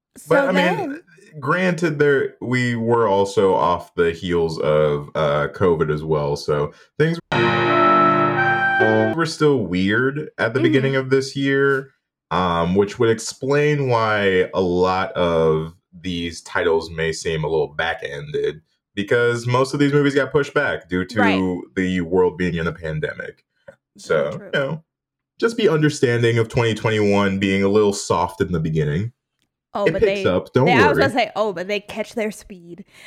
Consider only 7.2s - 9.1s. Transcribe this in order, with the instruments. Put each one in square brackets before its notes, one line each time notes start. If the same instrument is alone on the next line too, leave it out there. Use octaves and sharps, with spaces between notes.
[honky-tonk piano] G1 A#2
[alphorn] D4 [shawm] E5
[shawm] G5
[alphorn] A2 [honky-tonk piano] F#4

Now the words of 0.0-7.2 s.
So but I then, mean, granted, there we were also off the heels of uh, COVID as well, so things